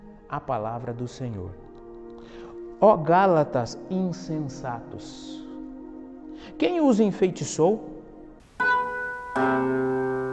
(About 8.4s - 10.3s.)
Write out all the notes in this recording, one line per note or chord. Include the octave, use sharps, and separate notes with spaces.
B4
C3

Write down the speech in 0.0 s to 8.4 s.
a palavra do Senhor: Ó Gálatas insensatos, quem os enfeitiçou?